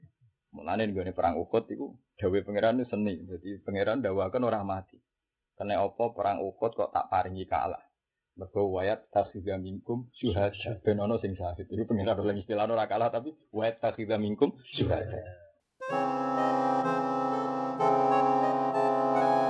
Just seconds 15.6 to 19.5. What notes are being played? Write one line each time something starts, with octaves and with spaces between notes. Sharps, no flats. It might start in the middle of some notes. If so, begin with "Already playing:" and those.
C5
C#3 E3 C4 C#5
D#5
C#3 E3 C4 C5
A4
C#3 E3 C4 A4
C#5
D#5
C#3 E3 C4 A5
F#5
G#5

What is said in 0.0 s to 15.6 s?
Mulane nih perang Uhud itu dawe pangeran itu seni. Jadi pangeran dawakan orang mati. Karena apa perang Uhud kok tak paringi kalah. Mergo wayat takhidha minkum syuhada. Ben ono sing syahid. Itu pangeran oleh istilah ora kalah tapi wayat takhidha minkum syuhada.